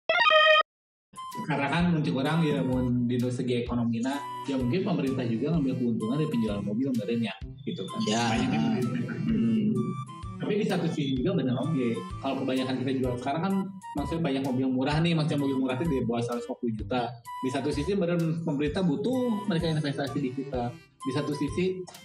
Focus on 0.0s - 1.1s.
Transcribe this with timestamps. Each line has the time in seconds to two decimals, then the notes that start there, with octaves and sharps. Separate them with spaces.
0.09 E5
0.15 F5
0.20 A#5
0.25 D#6
0.30 D#5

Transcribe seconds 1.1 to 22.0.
karena kan muncul orang ya mau di segi ekonomi nah ya mungkin pemerintah juga ngambil keuntungan dari penjualan mobil kemarin ya gitu kan Ya. Banyak yang beli. hmm. tapi di satu sisi juga benar oke kalau kebanyakan kita jual sekarang kan maksudnya banyak mobil murah nih maksudnya mobil murah itu di bawah 150 juta di satu sisi benar pemerintah butuh mereka investasi di kita di satu sisi